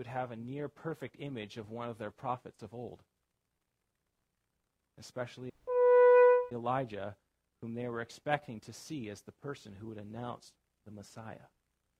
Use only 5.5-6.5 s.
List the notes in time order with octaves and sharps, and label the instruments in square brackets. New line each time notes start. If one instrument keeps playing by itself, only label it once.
[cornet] B4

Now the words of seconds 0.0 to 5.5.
would have a near perfect image of one of their prophets of old, especially